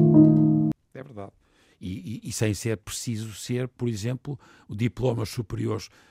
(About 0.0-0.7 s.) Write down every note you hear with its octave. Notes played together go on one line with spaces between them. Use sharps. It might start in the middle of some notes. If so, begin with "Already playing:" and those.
Already playing: D#3 F3 A3
D#4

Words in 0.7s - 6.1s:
É verdade e, e, e, sem ser preciso ser, por exemplo, diplomas superiores